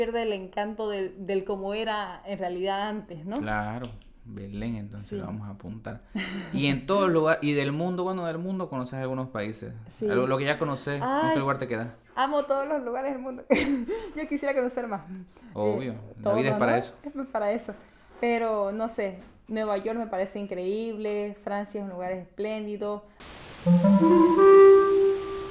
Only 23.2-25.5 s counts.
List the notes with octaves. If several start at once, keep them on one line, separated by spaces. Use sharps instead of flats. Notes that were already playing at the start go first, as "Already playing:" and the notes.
F3
G3
E4
F4
E4
G4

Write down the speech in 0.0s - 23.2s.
pierde el encanto del como era en realidad antes, ¿no? Claro. Belén, entonces vamos a apuntar. Y en todos lugares, y del mundo, bueno, del mundo conoces algunos países. Sí. Lo, que ya conoces, ¿en qué lugar te queda? Amo todos los lugares del mundo. Yo quisiera conocer más. Obvio, eh, la vida es para eso. Es para eso. Pero no sé, Nueva York me parece increíble, Francia es un lugar espléndido,